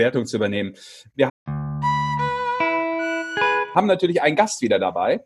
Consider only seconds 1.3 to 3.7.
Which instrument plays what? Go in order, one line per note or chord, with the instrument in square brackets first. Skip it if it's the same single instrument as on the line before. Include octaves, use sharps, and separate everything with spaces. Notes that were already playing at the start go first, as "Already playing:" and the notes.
[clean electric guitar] D2
[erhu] B5
B4
[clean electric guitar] E4
[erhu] F#6
[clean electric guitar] G#4 B4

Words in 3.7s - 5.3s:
haben natürlich einen Gast wieder dabei.